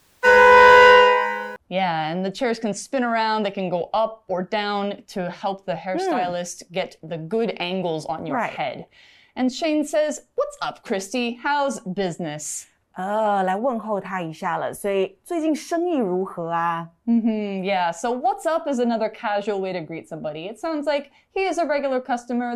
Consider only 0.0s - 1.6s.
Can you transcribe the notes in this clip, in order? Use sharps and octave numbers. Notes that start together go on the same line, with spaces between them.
G#3 B4 C5 A#5 B5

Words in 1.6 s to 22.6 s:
Yeah, and the chairs can spin around, they can go up or down to help the hairstylist get the good angles on your Right. head. And Shane says, What's up, Christy? How's business? 呃，来问候他一下了。所以最近生意如何啊？Mm, yeah, so what's up is another casual way to greet somebody. It sounds like he is a regular customer.